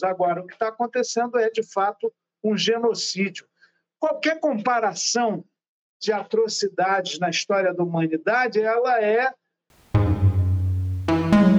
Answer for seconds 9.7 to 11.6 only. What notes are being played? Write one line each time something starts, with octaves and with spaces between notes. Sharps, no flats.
G#2
F#2
E3
G#3
F#3